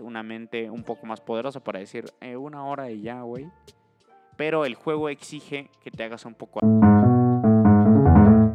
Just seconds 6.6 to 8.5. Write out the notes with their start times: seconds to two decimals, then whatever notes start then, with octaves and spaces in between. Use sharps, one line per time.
6.62 A2
6.82 G#2
7.02 B2
7.44 A2
7.65 G#2
7.85 A2
7.95 C#3
8.05 E2
8.15 G#2
8.26 A2